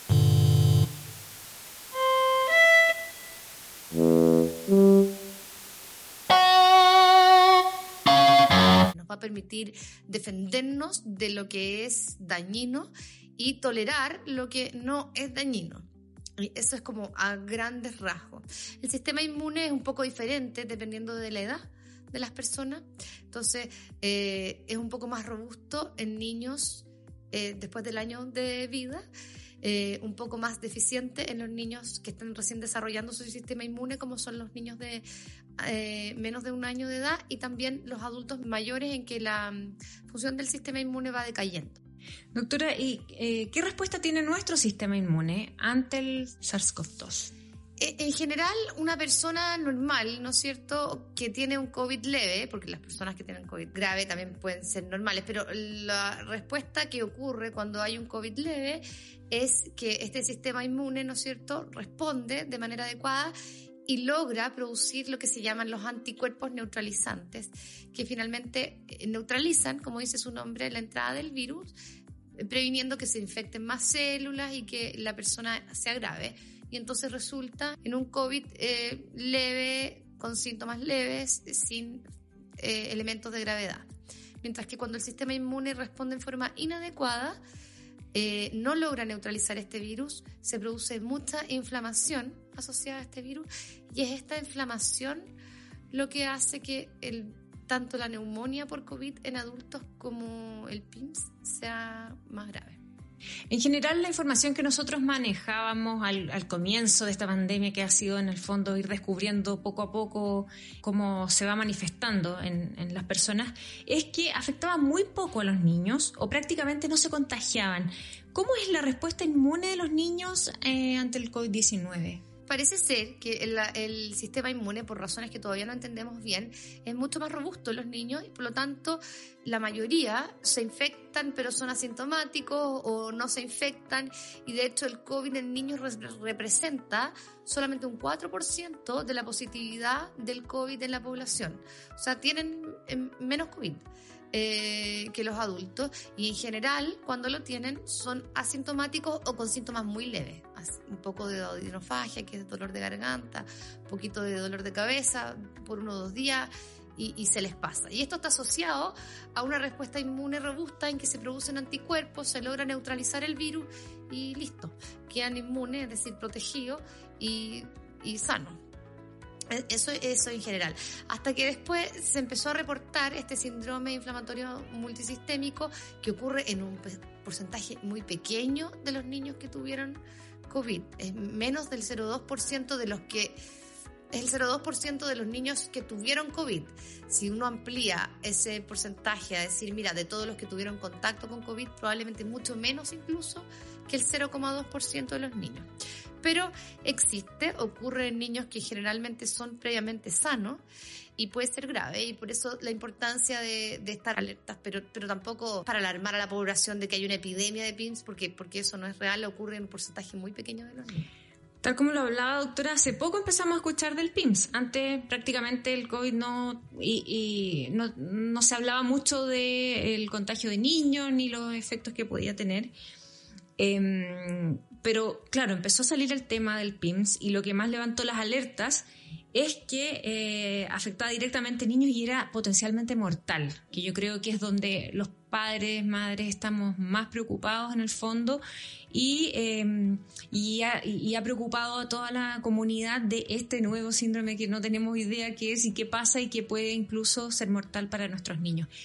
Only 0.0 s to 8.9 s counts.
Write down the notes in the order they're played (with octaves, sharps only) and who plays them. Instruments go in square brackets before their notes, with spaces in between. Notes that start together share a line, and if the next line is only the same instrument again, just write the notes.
[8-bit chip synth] G2 A#2 D3
[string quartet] C5
E5
[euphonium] E2
G3
[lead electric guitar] F#4
C#4 F5
F#2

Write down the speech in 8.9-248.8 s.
nos va a permitir defendernos de lo que es dañino y tolerar lo que no es dañino. eso es como a grandes rasgos. El sistema inmune es un poco diferente dependiendo de la edad de las personas. Entonces, eh, es un poco más robusto en niños eh, después del año de vida, eh, un poco más deficiente en los niños que están recién desarrollando su sistema inmune, como son los niños de menos de un año de edad y también los adultos mayores en que la mm, función del sistema inmune va decayendo. Doctora, ¿y qué respuesta tiene nuestro sistema inmune ante el SARS-CoV-2? Eh, en general, una persona normal, ¿no es cierto?, que tiene un COVID leve, porque las personas que tienen COVID grave también pueden ser normales, pero la respuesta que ocurre cuando hay un COVID leve es que este sistema inmune, ¿no es cierto?, responde de manera adecuada y logra producir lo que se llaman los anticuerpos neutralizantes, que finalmente eh, neutralizan, como dice su nombre, la entrada del virus, eh, previniendo que se infecten más células y que la persona sea grave y entonces resulta en un COVID eh, leve, con síntomas leves, sin elementos de gravedad. Mientras que cuando el sistema inmune responde en forma inadecuada, eh, no logra neutralizar este virus, se produce mucha inflamación asociada a este virus y es esta inflamación lo que hace que tanto la neumonía por COVID en adultos como el PIMS sea más grave. En general, la información que nosotros manejábamos al, comienzo de esta pandemia, que ha sido en el fondo ir descubriendo poco a poco cómo se va manifestando en, las personas, es que afectaba muy poco a los niños o prácticamente no se contagiaban. ¿Cómo es la respuesta inmune de los niños eh, ante el COVID-19? Parece ser que el, sistema inmune, por razones que todavía no entendemos bien, es mucho más robusto en los niños y por lo tanto la mayoría se infectan pero son asintomáticos o no se infectan y de hecho el COVID en niños representa solamente un 4% de la positividad del COVID en la población. O sea, tienen em, menos COVID. Eh, que los adultos y en general cuando lo tienen son asintomáticos o con síntomas muy leves, un poco de odinofagia, que es dolor de garganta, un poquito de dolor de cabeza por uno o dos días y, se les pasa. Y esto está asociado a una respuesta inmune robusta en que se producen anticuerpos, se logra neutralizar el virus y listo, quedan inmunes, es decir, protegidos y, y sanos. Eso, eso en general. Hasta que después se empezó a reportar este síndrome inflamatorio multisistémico que ocurre en un porcentaje muy pequeño de los niños que tuvieron COVID. Es menos del 0,2% de los que es el 0,2% de los niños que tuvieron COVID. Si uno amplía ese porcentaje a decir, mira, de todos los que tuvieron contacto con COVID, probablemente mucho menos incluso que el 0,2% de los niños pero existe, ocurre en niños que generalmente son previamente sanos y puede ser grave y por eso la importancia de, estar alertas, pero, pero tampoco para alarmar a la población de que hay una epidemia de PIMS, porque, porque eso no es real, ocurre en un porcentaje muy pequeño de los niños. Tal como lo hablaba doctora, hace poco empezamos a escuchar del PIMS. Antes prácticamente el COVID no, y, no, se hablaba mucho del contagio de niños ni los efectos que podía tener. Em, pero claro, empezó a salir el tema del PIMS y lo que más levantó las alertas es que eh, afectaba directamente a niños y era potencialmente mortal, que yo creo que es donde los padres, madres estamos más preocupados en el fondo y, em, y, ha, preocupado a toda la comunidad de este nuevo síndrome que no tenemos idea qué es y qué pasa y que puede incluso ser mortal para nuestros niños.